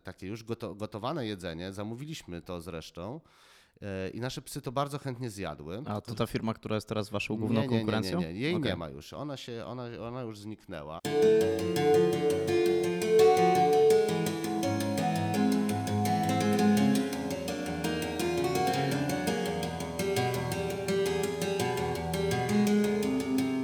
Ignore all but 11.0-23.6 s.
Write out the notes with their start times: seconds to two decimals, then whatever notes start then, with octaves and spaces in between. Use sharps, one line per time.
11.05 D3 E4
11.22 A3
11.41 F#2
11.59 F3
11.76 D3
11.94 F3
12.13 D3
12.30 F#2
12.47 D3 F4
12.66 F#2
12.84 F3
13.02 A3
13.19 D3 F#4
13.37 F3
13.55 D3
13.73 A3
13.90 G#3
14.09 E3
14.26 E3
14.44 G#2
14.63 G#2 C#4
14.80 G#2
14.98 E3 B3
15.16 G#2
15.34 G#3 C4
15.52 E3
15.69 G#2
15.87 G#2
16.05 E3 B3
16.23 G#2
16.29 C4
16.40 G#3
16.53 B3
16.59 G#3
16.77 C#3 C4
16.95 C#3
17.13 E2
17.30 F#3
17.48 A#3 D4
17.66 E2
17.84 A#3 D#4
18.02 E2
18.19 E2 F4
18.37 C#3
18.44 F#4
18.55 A#3
18.67 C4
18.73 C#3
18.91 E2 D4
19.09 F#3
19.27 A#3 G#4
19.46 E2
19.63 B2
19.80 E2
19.99 G3
20.16 B2
20.34 E2
20.52 G3
20.70 E2
20.88 G3
21.06 E2 G#4
21.23 E2
21.42 G3
21.60 B2
21.77 E2
21.95 E2
22.13 G3
22.31 B2
22.49 G#3 G#4
22.67 G#3
22.84 D2
23.03 C3
23.20 C3
23.38 C3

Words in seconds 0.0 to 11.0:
takie już goto, gotowane jedzenie. Zamówiliśmy to zresztą. E, I nasze psy to bardzo chętnie zjadły. A to ta firma, która jest teraz waszą główną nie, nie, konkurencją? Nie, nie, nie. Jej Okej. nie ma już. Ona, się, ona, ona już zniknęła.